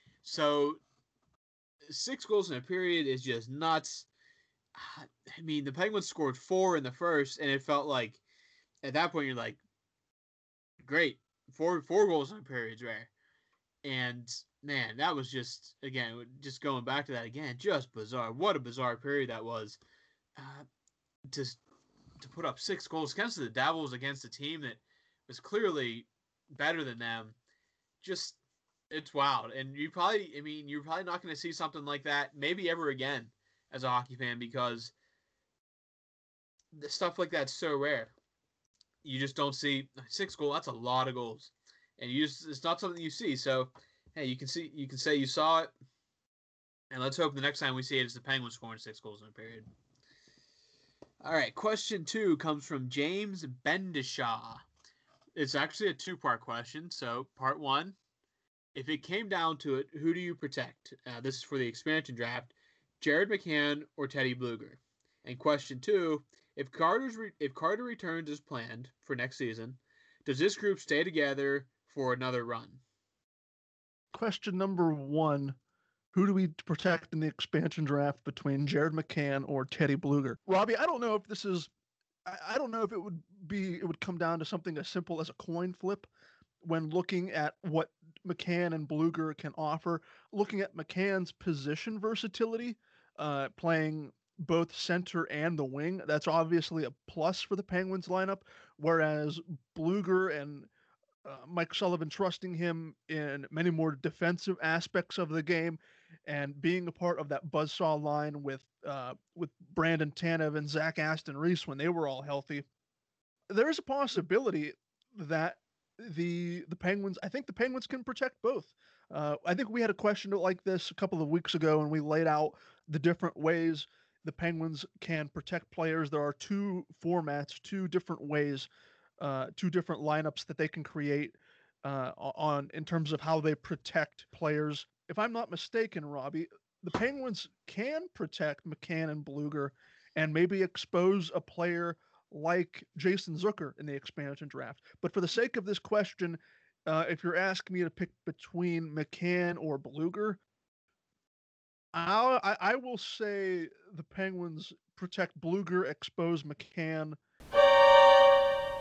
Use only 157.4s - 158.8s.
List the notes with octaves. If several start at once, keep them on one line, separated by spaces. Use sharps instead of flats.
C#5 D5 G5 A#5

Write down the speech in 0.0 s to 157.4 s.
So six goals in a period is just nuts. I mean, the Penguins scored four in the first, and it felt like at that point you're like, great, four four goals in a period is rare. And man, that was just again, just going back to that again, just bizarre. What a bizarre period that was. Uh, to to put up six goals against the Devils against a team that was clearly better than them, just it's wild. And you probably, I mean, you're probably not going to see something like that maybe ever again as a hockey fan because the stuff like that's so rare. You just don't see six goals. That's a lot of goals, and you just it's not something you see. So hey, you can see you can say you saw it, and let's hope the next time we see it is the Penguins scoring six goals in a period. All right, question two comes from James Bendishaw. It's actually a two-part question. So, part one: If it came down to it, who do you protect? Uh, this is for the expansion draft: Jared McCann or Teddy Blueger. And question two: If Carter's re- if Carter returns as planned for next season, does this group stay together for another run? question number one who do we protect in the expansion draft between Jared McCann or Teddy Blueger? Robbie, I don't know if this is, I, don't know if it would be, it would come down to something as simple as a coin flip when looking at what McCann and Blueger can offer. Looking at McCann's position versatility, uh, playing both center and the wing, that's obviously a plus for the Penguins lineup. Whereas Blueger and uh, Mike Sullivan trusting him in many more defensive aspects of the game, and being a part of that buzzsaw line with uh, with Brandon Tanev and Zach Aston Reese when they were all healthy. There is a possibility that the the Penguins. I think the Penguins can protect both. Uh, I think we had a question like this a couple of weeks ago, and we laid out the different ways the Penguins can protect players. There are two formats, two different ways uh, two different lineups that they can create uh, on in terms of how they protect players. If I'm not mistaken, Robbie, the Penguins can protect McCann and Blueger and maybe expose a player like Jason Zucker in the expansion draft. But for the sake of this question, uh, if you're asking me to pick between McCann or Blueger, I'll, I, I will say the Penguins protect Blueger, expose McCann,